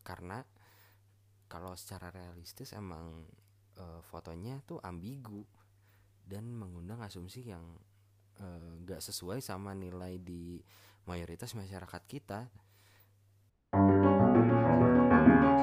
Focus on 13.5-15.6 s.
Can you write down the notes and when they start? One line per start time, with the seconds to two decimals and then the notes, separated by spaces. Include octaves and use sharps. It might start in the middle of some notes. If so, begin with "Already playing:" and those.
13.73 G2
13.88 G3
14.03 C#4
14.19 B1
14.35 A#2
14.49 C#4
14.64 E2
14.80 B2
14.95 C#4
15.11 D#2
15.26 C#3
15.42 C#4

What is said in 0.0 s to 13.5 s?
Karena kalau secara realistis emang e, fotonya tuh ambigu dan mengundang asumsi yang nggak e, sesuai sama nilai di mayoritas masyarakat kita.